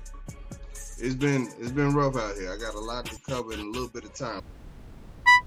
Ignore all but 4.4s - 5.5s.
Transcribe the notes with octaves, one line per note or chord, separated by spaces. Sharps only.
B5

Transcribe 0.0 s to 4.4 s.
It's been it's been rough out here. I got a lot to cover in a little bit of time.